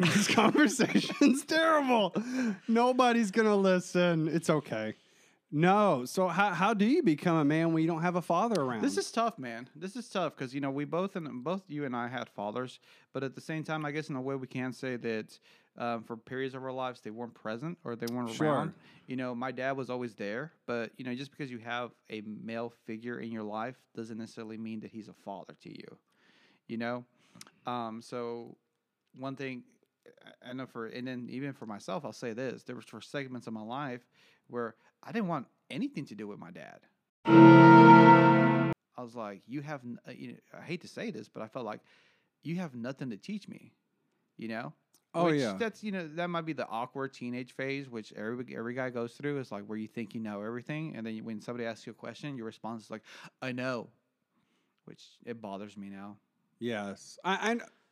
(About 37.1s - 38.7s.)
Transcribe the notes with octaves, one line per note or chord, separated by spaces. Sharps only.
C#3 F3 A3 B3 E4 A#4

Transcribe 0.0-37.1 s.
This conversation's terrible. Nobody's gonna listen. It's okay. No. So how how do you become a man when you don't have a father around? This is tough, man. This is tough because you know we both and both you and I had fathers, but at the same time, I guess in a way we can say that um, for periods of our lives they weren't present or they weren't Sure. around. You know, my dad was always there, but you know, just because you have a male figure in your life doesn't necessarily mean that he's a father to you. You know, um, so one thing I- know for and then even for myself, I'll say this: there was for segments of my life where I didn't want anything to do with my dad.